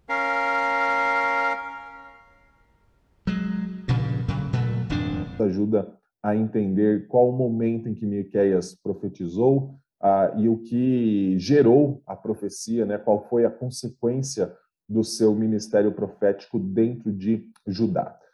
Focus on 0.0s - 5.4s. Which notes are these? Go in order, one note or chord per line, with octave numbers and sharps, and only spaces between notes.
C#4 A#4 F5
F#3 G#3
G2 A#2 C#3 F3
A2 C#3 F#3
A#2 F#3 A3
D#1 F2 G#2 D4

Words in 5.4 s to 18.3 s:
ajuda a entender qual o momento em que Miqueias profetizou uh, e o que gerou a profecia, né? qual foi a consequência do seu ministério profético dentro de Judá.